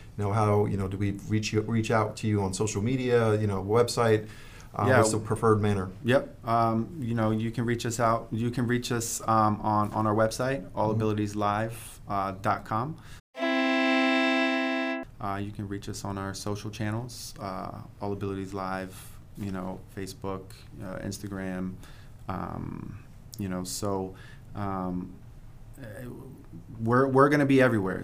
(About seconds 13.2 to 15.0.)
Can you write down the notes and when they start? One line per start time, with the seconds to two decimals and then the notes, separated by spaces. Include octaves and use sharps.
13.38 C4 E4